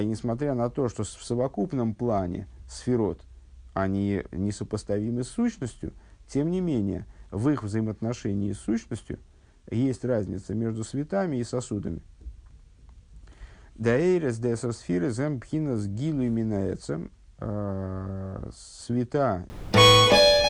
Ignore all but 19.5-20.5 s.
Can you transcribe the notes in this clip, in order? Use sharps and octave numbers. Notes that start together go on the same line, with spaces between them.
A2 B4 C#6
D5 G#5